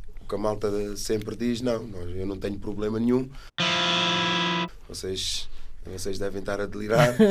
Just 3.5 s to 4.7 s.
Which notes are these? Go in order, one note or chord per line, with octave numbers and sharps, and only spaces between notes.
F3 E4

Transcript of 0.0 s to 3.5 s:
o que a malta sempre diz: não, eu não tenho problema nenhum,